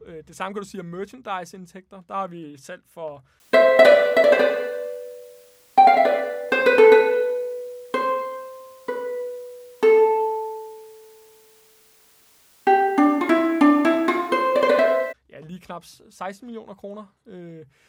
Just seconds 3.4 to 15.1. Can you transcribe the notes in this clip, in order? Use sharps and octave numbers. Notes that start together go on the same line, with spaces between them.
C5 E5
E5
B4 D5
E5
D5
C5
B4 D5
G5
F5
E5
B4 D5
C5
B4
A4
B4
C5
B4
A4
G4
D4
F4
E4
D4
E4
F4
C5
D5
C5
B4 D5
C5 E5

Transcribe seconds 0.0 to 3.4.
Øh, det samme kan du sige om merchandise-indtægter. Der har vi salg for